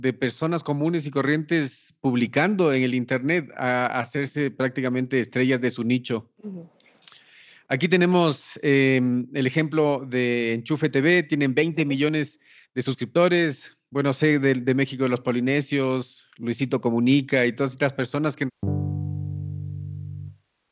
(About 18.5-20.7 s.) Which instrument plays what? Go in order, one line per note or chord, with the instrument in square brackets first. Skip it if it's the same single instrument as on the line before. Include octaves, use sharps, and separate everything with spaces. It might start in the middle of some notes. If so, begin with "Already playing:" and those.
[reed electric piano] G2 D3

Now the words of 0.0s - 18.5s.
personas comunes y corrientes publicando en el Internet a, hacerse prácticamente estrellas de su nicho. Aquí tenemos em, el ejemplo de Enchufe TV, tienen 20 millones de suscriptores. Bueno, sé de, México de los Polinesios, Luisito Comunica y todas estas personas que en